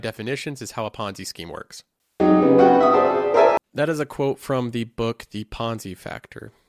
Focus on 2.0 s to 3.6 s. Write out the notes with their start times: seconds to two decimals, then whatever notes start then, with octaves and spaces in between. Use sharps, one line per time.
2.20 F#3 D#4 G4 G#4
2.42 C#3 B3
2.58 B3 F#4 B4 F#5 G5
2.80 E5 D#6
2.94 G#4 C5 D5 A5
3.34 A#4 C5 D5 E5 G#5 A5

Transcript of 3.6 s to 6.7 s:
That is a quote from the book The Ponzi Factor.